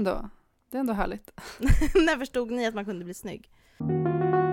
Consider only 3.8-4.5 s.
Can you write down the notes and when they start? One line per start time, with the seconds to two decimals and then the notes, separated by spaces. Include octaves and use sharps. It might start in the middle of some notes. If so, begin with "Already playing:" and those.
Already playing: F2 D#3 A#3 C#4
3.89 F#4
4.06 F4
4.21 F#4
4.33 F#4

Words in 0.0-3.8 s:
ändå, det är ändå härligt. När förstod ni att man kunde bli snygg?